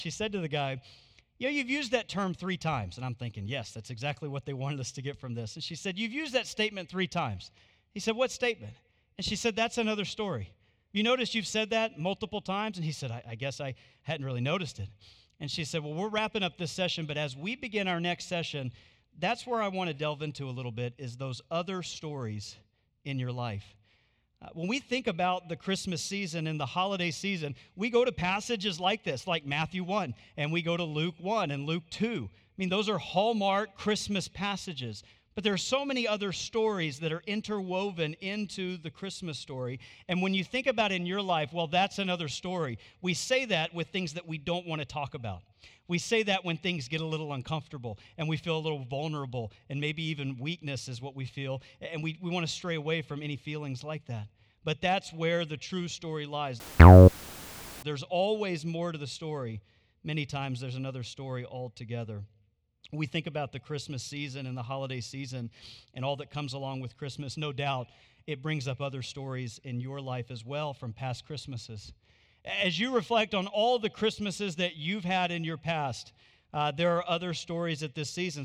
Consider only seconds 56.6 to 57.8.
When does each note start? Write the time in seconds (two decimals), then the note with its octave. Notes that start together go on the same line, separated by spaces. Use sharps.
56.80 E2
56.86 F#2